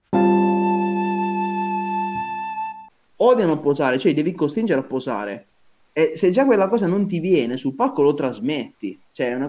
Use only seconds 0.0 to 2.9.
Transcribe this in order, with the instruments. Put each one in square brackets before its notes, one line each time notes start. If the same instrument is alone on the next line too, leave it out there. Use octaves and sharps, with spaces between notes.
[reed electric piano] G3 C4 F4 [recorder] A5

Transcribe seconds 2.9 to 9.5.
odiano posare, cioè devi costringere a posare. E se già quella cosa non ti viene sul palco lo trasmetti, cioè è una